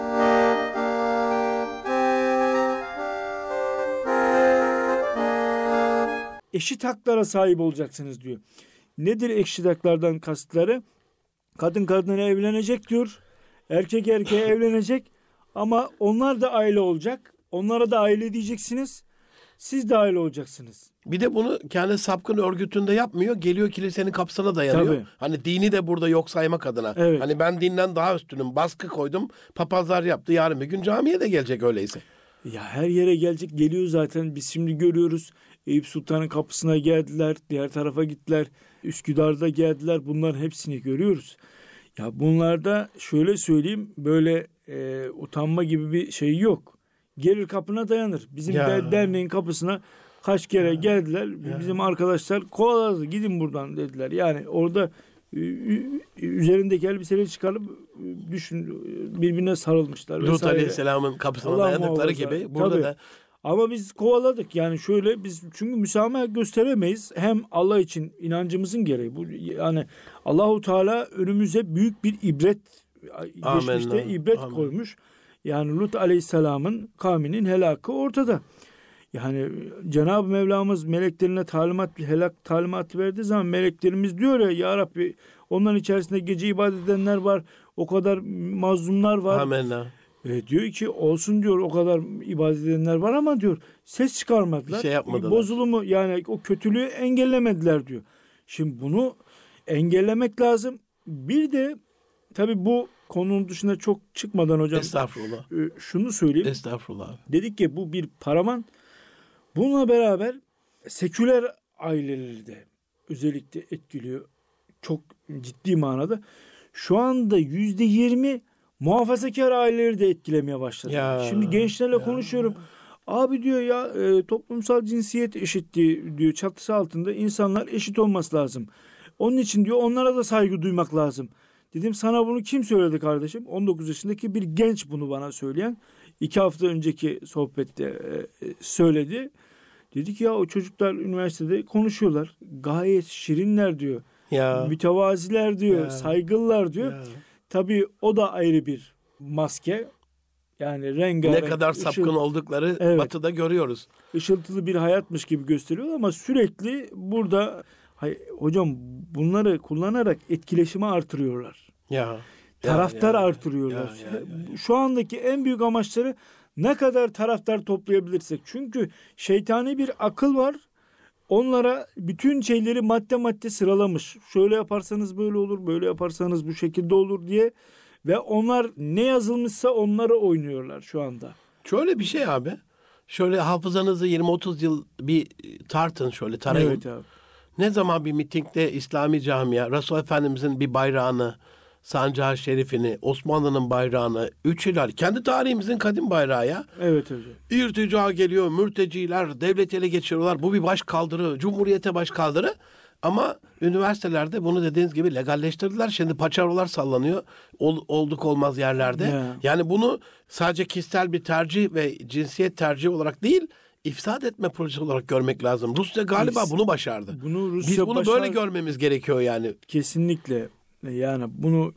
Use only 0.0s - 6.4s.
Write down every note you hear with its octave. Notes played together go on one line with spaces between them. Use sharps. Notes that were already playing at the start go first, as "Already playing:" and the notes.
Already playing: A#3 D4 G4
D#5
A#3 D4 G4 F5
G5
C4 G4 G#5
G#5
A#5
G#5
F5
D4 G4
C5
C5
C4 F4 G#4 A#4
C5
A#4
A#4
C5
D5
A#3 D4 G#4 D#5
F5
G#5